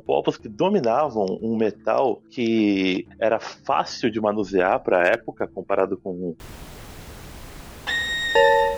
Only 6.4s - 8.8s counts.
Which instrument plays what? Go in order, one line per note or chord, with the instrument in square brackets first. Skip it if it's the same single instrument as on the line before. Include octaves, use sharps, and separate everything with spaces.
[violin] A#6
[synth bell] A#4 A5 A6 [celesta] C#5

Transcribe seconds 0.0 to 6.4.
povos que dominavam um metal que era fácil de manusear para a época, comparado com,